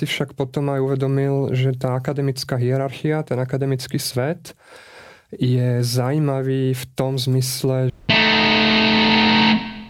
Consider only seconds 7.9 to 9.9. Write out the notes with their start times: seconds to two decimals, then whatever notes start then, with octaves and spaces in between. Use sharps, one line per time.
8.10 A3 D#4